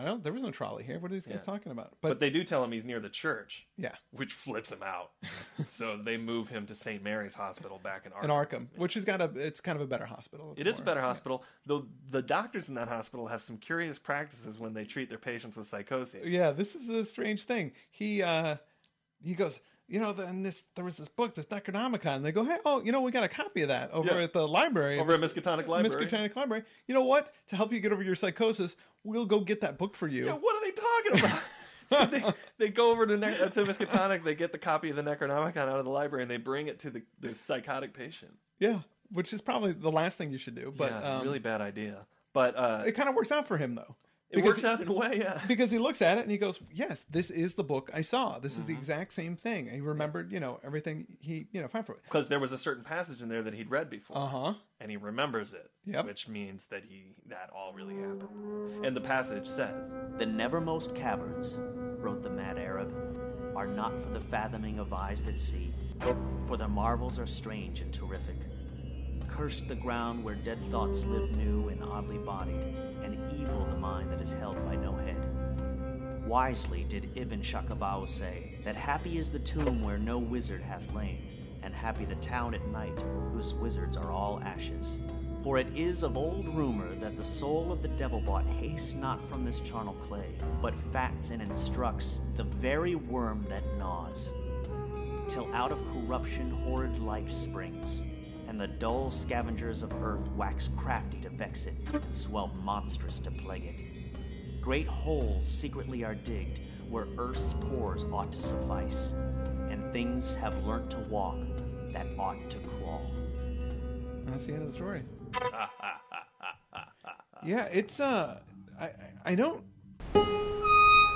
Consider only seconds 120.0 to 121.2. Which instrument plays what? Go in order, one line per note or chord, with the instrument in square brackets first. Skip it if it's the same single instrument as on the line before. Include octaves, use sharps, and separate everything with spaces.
[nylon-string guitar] G#4
[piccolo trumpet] D#6